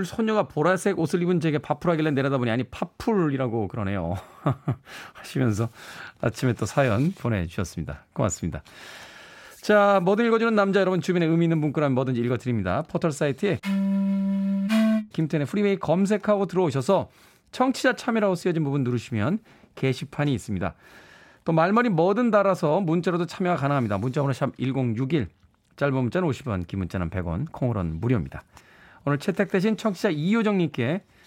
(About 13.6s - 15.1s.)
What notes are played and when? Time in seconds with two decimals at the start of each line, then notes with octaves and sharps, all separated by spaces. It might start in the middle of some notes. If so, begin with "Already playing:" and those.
13.64 G3
14.69 A3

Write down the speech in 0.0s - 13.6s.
소녀가 보라색 옷을 입은 제게 파풀 하길래 내려다보니 아니 파풀이라고 그러네요. 하시면서 아침에 또 사연 보내주셨습니다. 고맙습니다. 자, 뭐든 읽어주는 남자 여러분 주변에 의미 있는 문구라면 뭐든지 읽어드립니다. 포털 사이트에